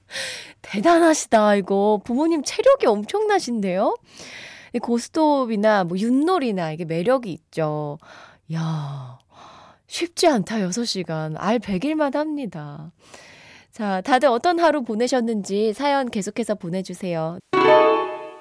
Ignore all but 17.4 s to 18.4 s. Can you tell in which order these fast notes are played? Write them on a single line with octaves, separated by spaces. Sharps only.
F#4 E4 G#4 A4 D#5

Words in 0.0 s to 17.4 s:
대단하시다, 이거. 부모님 체력이 엄청나신데요? 고스톱이나 뭐 윷놀이나 이게 매력이 있죠. 야 쉽지 않다, 6시간. 알 100일만 합니다. 자, 다들 어떤 하루 보내셨는지 사연 계속해서 보내주세요.